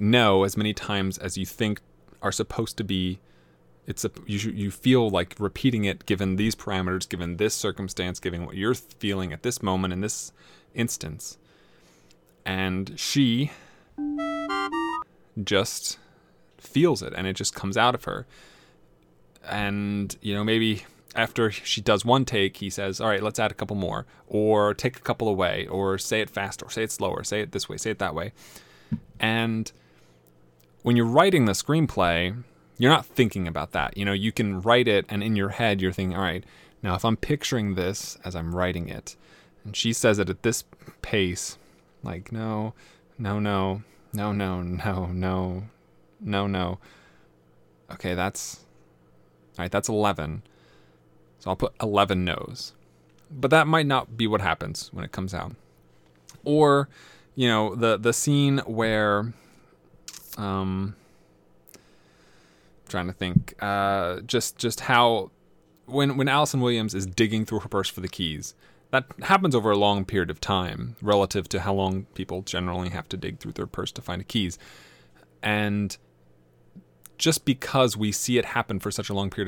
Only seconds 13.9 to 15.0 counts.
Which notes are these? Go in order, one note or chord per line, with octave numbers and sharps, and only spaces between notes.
D4
E5
G4 C6 F6
E4 A#5 D6
B5 D#6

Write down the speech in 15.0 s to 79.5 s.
just feels it and it just comes out of her. And, you know, maybe after she does one take, he says, All right, let's add a couple more, or take a couple away, or say it faster, say it slower, say it this way, say it that way. And when you're writing the screenplay, you're not thinking about that. You know, you can write it, and in your head, you're thinking, All right, now if I'm picturing this as I'm writing it, and she says it at this pace, like, no, no, no, no, no, no, no, no, no. Okay, that's. All right, that's 11 so I'll put 11 no's. But that might not be what happens when it comes out. Or, you know, the the scene where um trying to think uh just just how when when Allison Williams is digging through her purse for the keys. That happens over a long period of time relative to how long people generally have to dig through their purse to find the keys. And just because we see it happen for such a long period